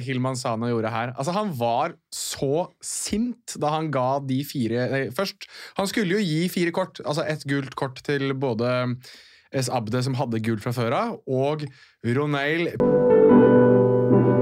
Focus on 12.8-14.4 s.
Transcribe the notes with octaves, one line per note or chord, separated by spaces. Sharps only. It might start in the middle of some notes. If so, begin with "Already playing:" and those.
Already playing: D3 G3 B3 A4 B4
A4
B2 G3 B3 B4
B2 G3 B3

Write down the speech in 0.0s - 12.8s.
Hilman Sana gjorde her. Altså, Han var så sint da han ga de fire nei, Først, han skulle jo gi fire kort. Altså et gult kort til både S. Abde, som hadde gull fra før av, og Roneil